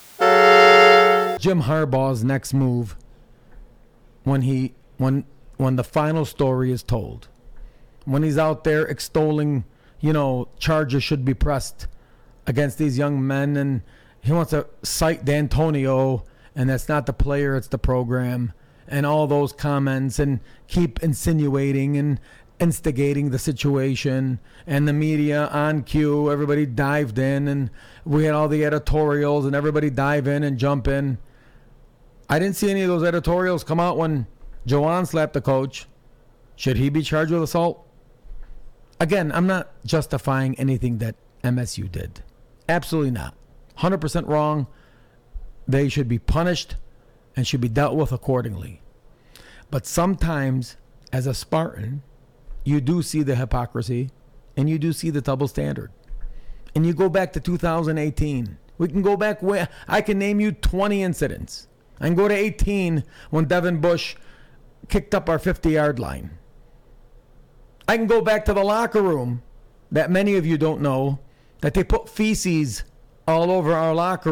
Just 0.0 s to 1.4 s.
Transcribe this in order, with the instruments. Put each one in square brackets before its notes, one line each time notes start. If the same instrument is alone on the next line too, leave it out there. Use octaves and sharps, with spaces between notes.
[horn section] F#3 G#4 A4 F5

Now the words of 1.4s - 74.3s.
Jim Harbaugh's next move when he when when the final story is told? When he's out there extolling, you know, charges should be pressed against these young men and he wants to cite Dantonio and that's not the player, it's the program and all those comments and keep insinuating and instigating the situation and the media on cue everybody dived in and we had all the editorials and everybody dive in and jump in. I didn't see any of those editorials come out when Juwan slapped the coach. Should he be charged with assault again i'm not justifying anything that msu did absolutely not 100% wrong they should be punished and should be dealt with accordingly but sometimes as a spartan you do see the hypocrisy and you do see the double standard. And you go back to 2018. We can go back where I can name you 20 incidents. I can go to 18 when Devin Bush kicked up our 50 yard line. I can go back to the locker room that many of you don't know that they put feces all over our locker